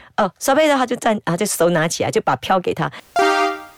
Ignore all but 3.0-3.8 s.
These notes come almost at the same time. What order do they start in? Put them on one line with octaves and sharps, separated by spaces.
F5 G4 D#4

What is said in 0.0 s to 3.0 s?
哦，刷背的，他就站，啊，就手拿起来，就把票给他。